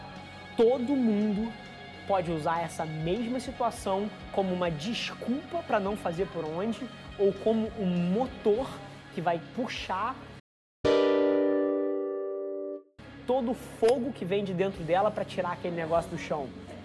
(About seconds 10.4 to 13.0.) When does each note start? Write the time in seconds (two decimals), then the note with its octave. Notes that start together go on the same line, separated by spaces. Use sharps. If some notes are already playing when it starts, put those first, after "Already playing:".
10.85 D4 G4 A#4 B4 D5 D#5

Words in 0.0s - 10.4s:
todo mundo pode usar essa mesma situação como uma desculpa para não fazer por onde ou como um motor que vai puxar